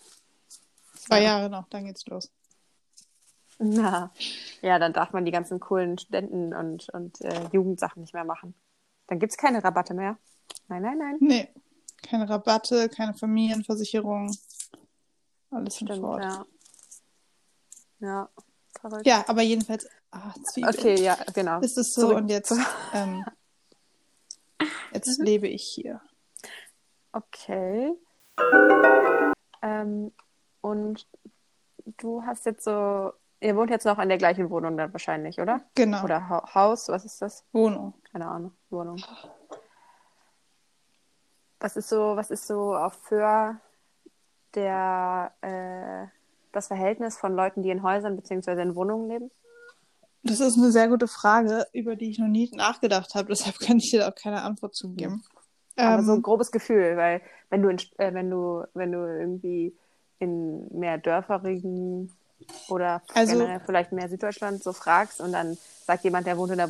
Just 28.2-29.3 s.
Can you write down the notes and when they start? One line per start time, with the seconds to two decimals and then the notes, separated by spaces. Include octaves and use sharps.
28.38 B4 D5 C6 D#6
28.52 C#4 D#4 G#4 C5
28.70 G4 G5 C6
28.83 C5 E5 A5 A#5
29.03 F#4 A#4 A5
29.18 D4 A5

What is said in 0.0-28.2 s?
Zwei Ja. Jahre noch, dann geht's los. Na, ja, dann darf man die ganzen coolen Studenten- und, und äh, Jugendsachen nicht mehr machen. Dann gibt's keine Rabatte mehr. Nein, nein, nein. Nee, keine Rabatte, keine Familienversicherung. Alles im Stimmt, Fort. ja. Ja, verrückt. Ja, aber jedenfalls, ah, Zwiebeln. Okay, ja, genau. Ist es so Zurück- und jetzt, ähm, jetzt lebe ich hier. Okay.